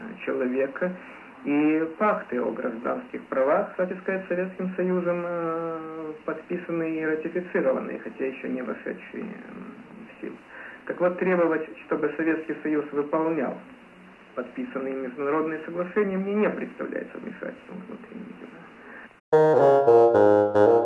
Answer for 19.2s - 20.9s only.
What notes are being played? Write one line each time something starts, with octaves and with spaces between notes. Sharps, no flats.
D#3
B2
C#3
A#2
G#2
G#2
A#2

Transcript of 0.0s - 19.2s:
человека, и пакты о гражданских правах, кстати сказать, Советским Союзом э, подписанные и ратифицированные, хотя еще не вошедшие в силу. Так вот, требовать, чтобы Советский Союз выполнял подписанные международные соглашения, мне не представляется вмешательством в внутренние дела.